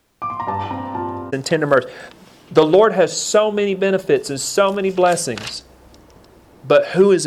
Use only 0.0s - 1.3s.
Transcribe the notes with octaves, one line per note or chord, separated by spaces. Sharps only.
D6
C6
A#5
G2 A5
C4 A#5
F4 A5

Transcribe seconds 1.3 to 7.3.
and tender mercy. The Lord has so many benefits and so many blessings. But who is